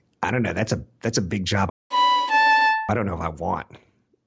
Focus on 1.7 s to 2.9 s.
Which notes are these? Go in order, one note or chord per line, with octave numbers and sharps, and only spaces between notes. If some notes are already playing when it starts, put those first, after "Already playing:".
B5
A5